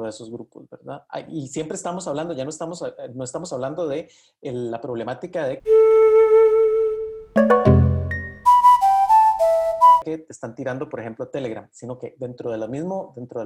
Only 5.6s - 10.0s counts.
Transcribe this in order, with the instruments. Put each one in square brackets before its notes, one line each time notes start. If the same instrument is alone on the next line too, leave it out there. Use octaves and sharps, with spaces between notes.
[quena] A4
[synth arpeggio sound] A3 C#5 D5
B4 D5 F#5 C#6
F2 C3 G#3
A#6
[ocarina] B5
B5
G5
A5
E5
B5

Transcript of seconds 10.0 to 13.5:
que te están tirando, por ejemplo, Telegram, sino que dentro de, lo mismo, dentro de